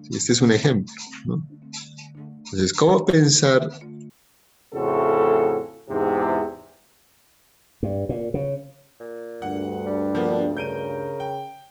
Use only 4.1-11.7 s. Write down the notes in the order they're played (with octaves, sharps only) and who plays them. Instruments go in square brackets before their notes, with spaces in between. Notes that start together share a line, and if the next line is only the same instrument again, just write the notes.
[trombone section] F2 A2 C#3 A3 F#4 A4
E2 G#2 C3
[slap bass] G2
A#2
C#3
[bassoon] A#2
[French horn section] D2 G2 [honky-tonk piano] F#5
[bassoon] G3 [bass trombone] D4
[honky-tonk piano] F3 A#3 B3
[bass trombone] C#3 [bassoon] A#4 [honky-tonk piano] G6 D7 D#7
[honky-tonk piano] G5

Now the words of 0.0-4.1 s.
Este es un ejemplo. ¿no? Entonces, ¿cómo pensar